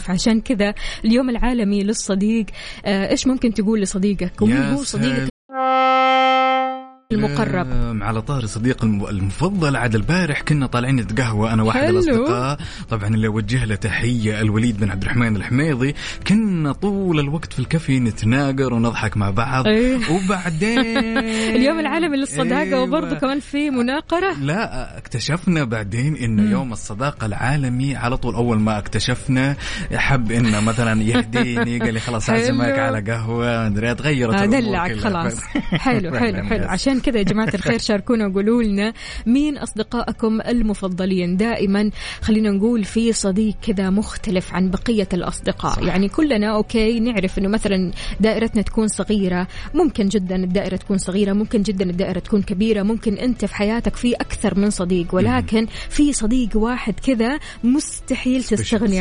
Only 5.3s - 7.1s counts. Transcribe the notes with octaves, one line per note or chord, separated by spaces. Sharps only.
C4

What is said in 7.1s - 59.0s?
المقرب؟ على طار صديق الم- المفضل عاد البارح كنا طالعين نتقهوى أنا وأحد حلو. الأصدقاء. طبعا اللي اوجه له تحية الوليد بن عبد الرحمن الحميضي كنا طول الوقت في الكافيه نتناقر ونضحك مع بعض إيه. وبعدين اليوم العالمي للصداقه أيوة. وبرضه كمان في مناقرة لا اكتشفنا بعدين انه يوم الصداقة العالمي على طول أول ما اكتشفنا حب إنه مثلا يهديني قال لي خلاص. اعزمك على قهوة مدري تغيرت آه، دلعك. خلاص حلو حلو حلو. عشان كذا يا جماعة الخير شاركونا وقولوا لنا مين أصدقائكم المفضلين دائما خلينا نقول في صديق كذا مختلف عن بقية الأصدقاء. صح. يعني كلنا أوكي نعرف أنه مثلا دائرتنا تكون صغيرة. ممكن جدا الدائرة تكون صغيرة ممكن جدا الدائرة تكون كبيرة. ممكن أنت في حياتك في أكثر من صديق ولكن في صديق واحد كذا مستحيل تستغني